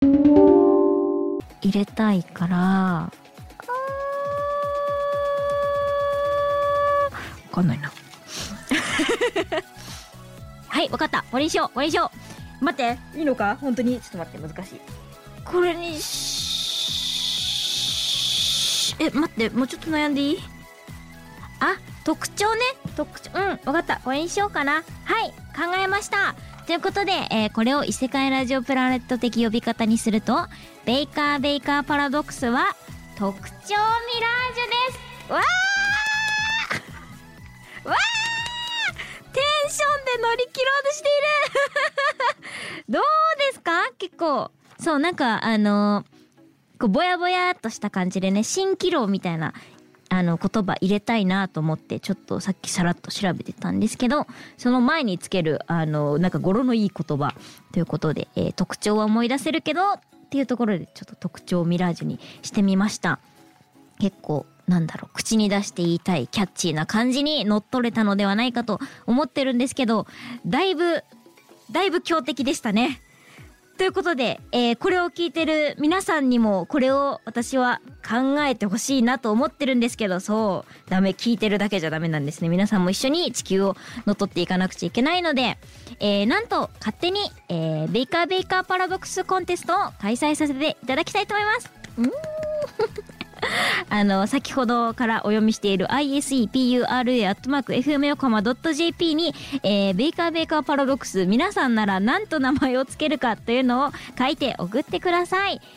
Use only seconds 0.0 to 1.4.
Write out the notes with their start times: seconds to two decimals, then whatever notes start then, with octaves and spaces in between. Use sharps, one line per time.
0.02 C#4
0.14 D4
0.25 D4
0.36 G4
0.47 F4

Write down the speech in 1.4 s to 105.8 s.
入れたいから、あーわかんないな。はい、わかった。これにしよう、これにしよう。待って、いいのか？本当に？ちょっと待って、難しい。これにし、え、待って、もうちょっと悩んでいい？あ、特徴ね。特徴、うん、わかった。これにしようかな。はい、考えました。ということで、えーこれを異世界ラジオプラネット的呼び方にすると、ベイカーベイカーパラドックスは、特徴ミラージュです。わーわーテンションで乗り切ろうとしている どうですか？結構。そう、なんか、あのこう、ぼやぼやっとした感じでね、蜃気楼みたいな、あの、言葉入れたいなと思って、ちょっとさっきさらっと調べてたんですけど、その前につける、あの、なんか語呂のいい言葉ということで、えー特徴は思い出せるけど、っていうところでちょっと特徴をミラージュにしてみました。結構、なんだろう、口に出して言いたいキャッチーな感じに乗っ取れたのではないかと思ってるんですけど、だいぶ、だいぶ強敵でしたね。ということで、えーこれを聞いてる皆さんにも、これを私は考えてほしいなと思ってるんですけど、そう、ダメ、聞いてるだけじゃダメなんですね。皆さんも一緒に地球を乗っ取っていかなくちゃいけないので、えーなんと、勝手に、えーベイカーベイカーパラドックスコンテストを開催させていただきたいと思います。うん あの、先ほどからお読みしている isepura.fm 横浜 .jp に、えーベイカーベイカーパラドックス、皆さんなら何と名前をつけるかというのを書いて送ってください。